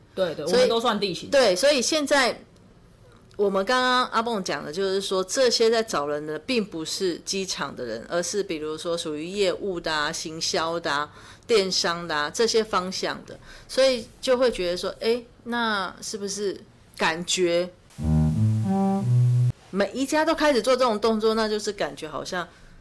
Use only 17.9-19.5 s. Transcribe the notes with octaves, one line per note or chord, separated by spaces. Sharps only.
D#2
A2
G3
B2